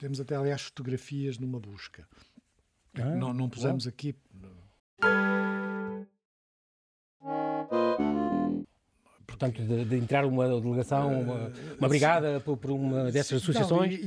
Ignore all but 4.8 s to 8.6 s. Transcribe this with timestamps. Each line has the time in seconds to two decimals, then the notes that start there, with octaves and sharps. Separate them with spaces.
5.02 G3 A4 B4 F6 G#6
7.23 D#3 C#4
7.71 A#2 B4 C5 D#5
7.98 D2 A3 F#5
8.12 F4
8.29 E1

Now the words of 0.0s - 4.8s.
temos até aliás fotografias numa busca. Ah, não, não pusemos bom. aqui